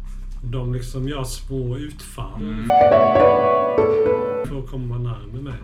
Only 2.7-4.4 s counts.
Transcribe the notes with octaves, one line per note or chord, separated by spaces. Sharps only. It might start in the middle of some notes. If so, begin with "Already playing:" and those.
Already playing: D5 F#5
D5
C#5 E5
C#5
B4 D5
A4
B4